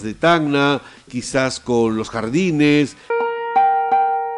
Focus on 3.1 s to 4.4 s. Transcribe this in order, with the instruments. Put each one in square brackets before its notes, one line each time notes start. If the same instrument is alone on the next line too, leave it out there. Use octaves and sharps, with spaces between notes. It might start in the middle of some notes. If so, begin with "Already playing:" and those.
Already playing: [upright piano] A#4
[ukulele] A#5
G5
G5